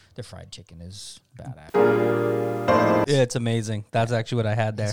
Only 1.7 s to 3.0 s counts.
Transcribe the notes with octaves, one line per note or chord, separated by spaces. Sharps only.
A#2 G3 A#3 D4 F4 G#4 A#4
A2 F3 A#3 D#4 C5 D5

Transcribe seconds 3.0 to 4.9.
Yeah, It's amazing. That's actually what I had there.